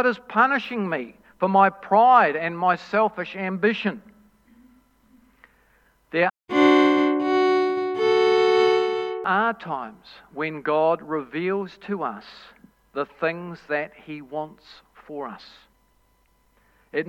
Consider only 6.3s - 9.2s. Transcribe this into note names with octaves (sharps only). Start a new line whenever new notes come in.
D4 F#4 C5
F#4
F#4 A4